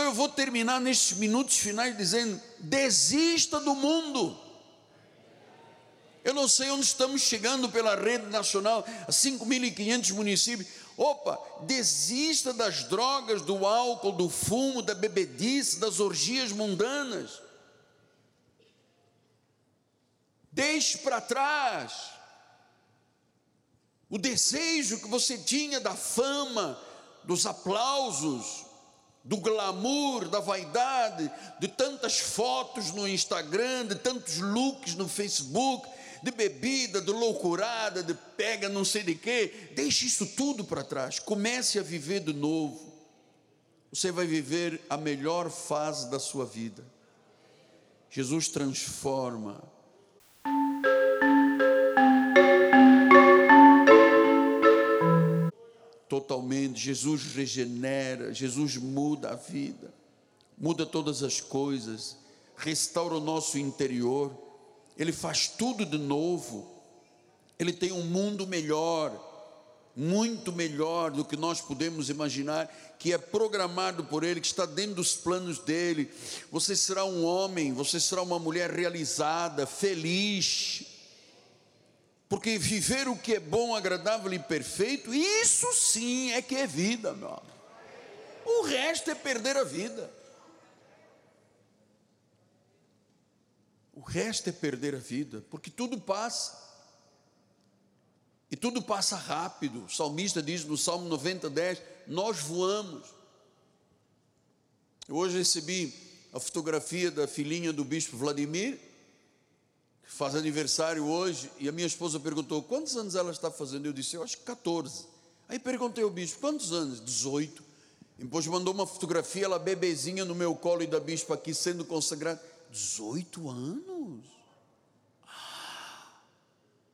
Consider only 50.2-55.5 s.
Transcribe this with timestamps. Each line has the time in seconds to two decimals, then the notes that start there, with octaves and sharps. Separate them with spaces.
50.45 C#4
50.84 G#4 C5
51.22 C#4
51.60 G#4 C5
51.97 C4
52.36 F#4 C#5
52.73 C4
53.11 F#4 C#5
53.49 C#4
53.87 E4 A4 C#5
54.24 C#4
54.62 E4 A4 C#5
55.01 E3